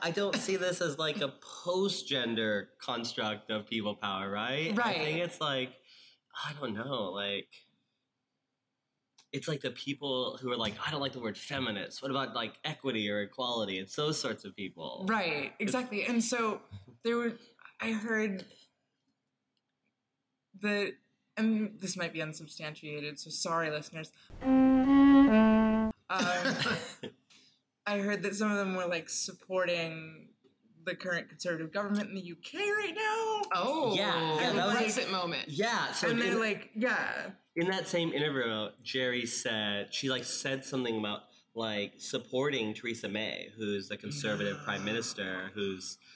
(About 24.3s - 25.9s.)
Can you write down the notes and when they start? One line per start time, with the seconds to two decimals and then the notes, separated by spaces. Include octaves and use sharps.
24.43 C4
24.87 C#4
25.31 A3